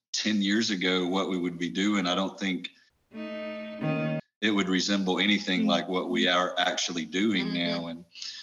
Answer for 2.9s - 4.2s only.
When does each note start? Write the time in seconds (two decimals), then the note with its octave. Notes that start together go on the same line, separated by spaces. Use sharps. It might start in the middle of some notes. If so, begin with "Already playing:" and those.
3.12 A3 D#4
3.81 D#3 A#3 C#4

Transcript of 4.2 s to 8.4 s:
it would resemble anything mm-hmm. like what we are actually doing mm-hmm. now. And,